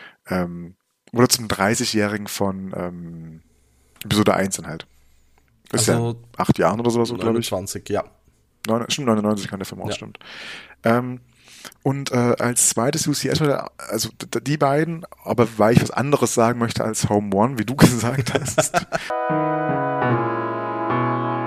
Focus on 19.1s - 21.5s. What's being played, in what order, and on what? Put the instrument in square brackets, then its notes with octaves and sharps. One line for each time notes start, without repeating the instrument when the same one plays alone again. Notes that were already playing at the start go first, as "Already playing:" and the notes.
Already playing: [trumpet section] E4 B4 D#5 F#5
[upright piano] D#3
C#3
B2
[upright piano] A#2 [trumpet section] G#3 C#4 E4
[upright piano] B2